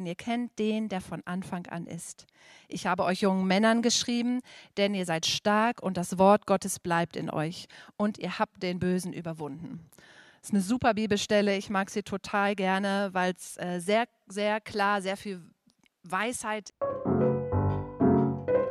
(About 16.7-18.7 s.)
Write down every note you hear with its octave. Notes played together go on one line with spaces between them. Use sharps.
C#5
C5
F#2 C#3 F#3 A3
B4
G1
F#2 C#3 F#3 A3
B4
C5